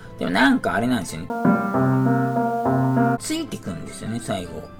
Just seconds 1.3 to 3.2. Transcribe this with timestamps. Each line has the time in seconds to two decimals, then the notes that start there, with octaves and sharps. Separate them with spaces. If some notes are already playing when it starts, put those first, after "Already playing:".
Already playing: A#3
1.45 G3
1.74 C3
2.06 A#3
2.36 A#3
2.65 C3
2.97 A#3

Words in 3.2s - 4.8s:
ついてくんですよね、最後。